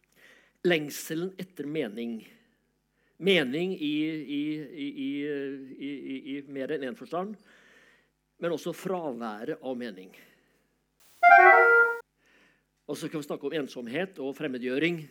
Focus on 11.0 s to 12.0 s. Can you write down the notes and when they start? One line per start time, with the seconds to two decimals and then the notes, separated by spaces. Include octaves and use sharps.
11.23 F5
11.30 G5
11.38 F#4
11.45 E5
11.52 A#4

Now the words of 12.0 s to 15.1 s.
Og så kan vi snakke om ensomhet og fremmedgjøring.